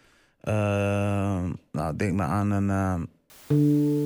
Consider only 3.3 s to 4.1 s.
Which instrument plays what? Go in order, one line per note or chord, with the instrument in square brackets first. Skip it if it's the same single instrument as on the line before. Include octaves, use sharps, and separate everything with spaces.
[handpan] D3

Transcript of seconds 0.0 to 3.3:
eh, nou, denk maar aan een, eh,